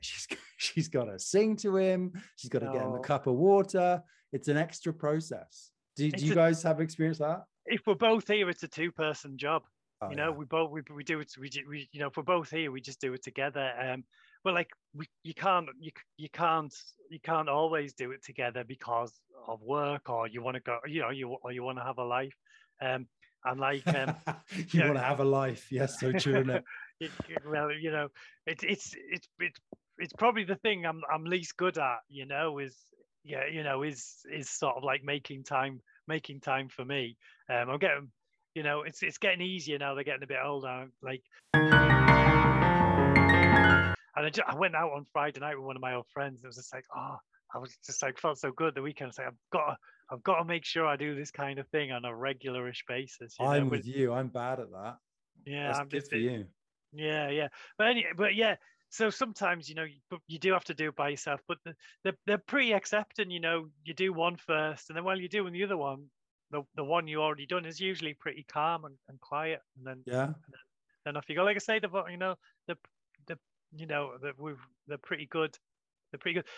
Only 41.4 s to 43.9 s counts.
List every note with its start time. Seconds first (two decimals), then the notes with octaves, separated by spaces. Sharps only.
41.54 D#3 G#6
41.72 C2 F#6
41.89 C3 A#6
42.08 C2 C7
42.26 D#3
42.44 C2
42.62 F3
42.80 F#2
42.98 C#3
43.16 F#2 C7
43.29 A#6
43.34 F3
43.43 C7
43.52 F#2 G#6
43.64 F#6
43.70 F6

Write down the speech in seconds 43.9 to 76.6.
and I, just, I went out on friday night with one of my old friends it was just like oh i was just like felt so good the weekend it's like i've got to i've got to make sure i do this kind of thing on a regularish basis you I'm with- with you. I'm bad at that. yeah That's i'm good just for you. yeah, yeah. But any, but yeah. So sometimes you know you, you do have to do it by yourself, but they're they're pretty accepting. You know, you do one first, and then while you're doing the other one, the the one you already done is usually pretty calm and, and quiet, and then Yeah. Then off you go. Like I say, the you know the the you know that we've they're pretty good. They're pretty good.